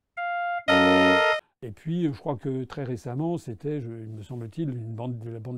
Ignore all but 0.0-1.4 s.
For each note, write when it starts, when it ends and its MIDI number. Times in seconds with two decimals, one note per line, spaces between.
0.17 0.58 77
0.68 1.13 42
0.68 1.13 61
0.68 1.32 69
0.68 1.32 70
0.68 1.37 75
0.68 1.32 77